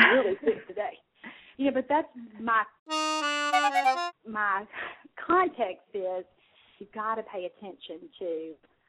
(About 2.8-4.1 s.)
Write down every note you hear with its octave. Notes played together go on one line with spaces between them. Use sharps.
D#4
D4
D4 F#5
G#5
C#4
F#5
C4 G5
F4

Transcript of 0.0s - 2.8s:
really sick today. You know, but that's my